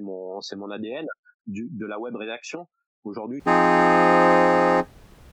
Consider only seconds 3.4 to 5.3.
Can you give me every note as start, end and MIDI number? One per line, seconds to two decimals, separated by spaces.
3.46 4.80 53
3.46 4.80 60
3.46 4.80 63
3.46 4.80 68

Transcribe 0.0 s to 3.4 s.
mon c'est mon ADN du, de la web rédaction. Aujourd'hui,